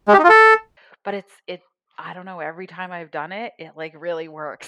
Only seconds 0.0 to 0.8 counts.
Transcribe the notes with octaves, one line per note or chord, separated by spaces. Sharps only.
G#3
G4
D#4
F4
A4